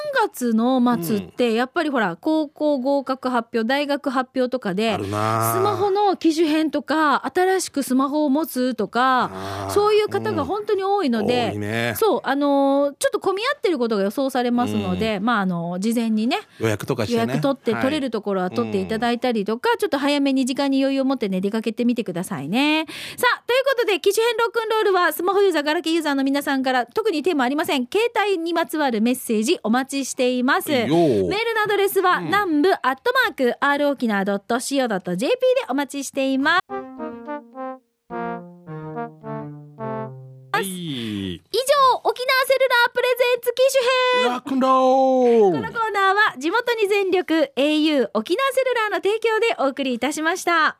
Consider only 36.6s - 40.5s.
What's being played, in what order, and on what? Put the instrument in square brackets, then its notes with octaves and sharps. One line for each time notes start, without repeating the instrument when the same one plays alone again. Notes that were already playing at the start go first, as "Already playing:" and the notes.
[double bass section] C4 [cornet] G4
[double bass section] A#3 [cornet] D#4
[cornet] D4
C4
[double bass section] F3 [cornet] A#3
[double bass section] D#3
[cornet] A#3
[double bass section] D3 [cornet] A3
[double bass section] C3 [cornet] A3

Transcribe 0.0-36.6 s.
月の末ってやっぱりほら高校合格発表大学発表とかでスマホの機種変とか新しくスマホを持つとかそういう方が本当に多いので、多いねそうあのーちょっと混み合ってることが予想されますので、まああの事前にね予約とかしてね予約取って、はい取れるところは取っていただいたりとか、ちょっと早めに時間に余裕を持ってね出かけてみてくださいね。さあというこことで、機種編ロックンロールはスマホユーザー、ガラケーユーザーの皆さんから特にテーマありません。携帯にまつわるメッセージお待ちしています。メール のアドレスは、南部アットマーク、r 沖縄 .co.jp で お待ちしています。